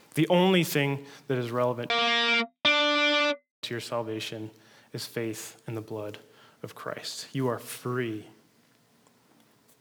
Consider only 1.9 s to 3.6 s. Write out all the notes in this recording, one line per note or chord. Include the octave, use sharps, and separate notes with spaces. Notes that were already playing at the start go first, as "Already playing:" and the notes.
Already playing: A#3
D4